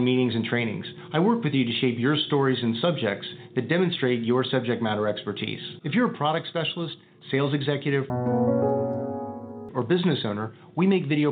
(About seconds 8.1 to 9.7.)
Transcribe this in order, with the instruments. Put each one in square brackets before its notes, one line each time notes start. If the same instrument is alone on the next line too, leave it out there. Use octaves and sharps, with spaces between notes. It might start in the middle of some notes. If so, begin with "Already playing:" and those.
Already playing: [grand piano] B2 [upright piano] A#3 B3
[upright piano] B3
A#3
[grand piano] C#4
[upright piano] G#4